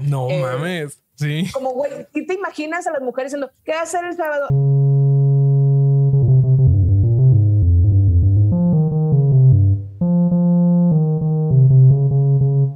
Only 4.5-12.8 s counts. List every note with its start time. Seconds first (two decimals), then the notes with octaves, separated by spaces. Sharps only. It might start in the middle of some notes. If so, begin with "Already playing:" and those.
Already playing: C#3
6.13 C#3
6.22 A#2
6.28 C3
6.44 C3
6.59 C3
6.67 F2
6.74 G2
6.83 F2
6.88 G2
7.03 A#2
7.19 C3
7.32 G#2
7.62 F2
7.84 G#2
7.92 G2
8.08 F2
8.23 G2
8.37 G#2
8.52 F3
8.73 D#3
8.91 D#3
9.12 C#3
9.32 C3
9.52 G2
10.01 F3
10.31 F3
10.92 D#3
11.21 D#3
11.51 C3
11.70 C3
11.91 C#3
12.11 C#3
12.41 C#3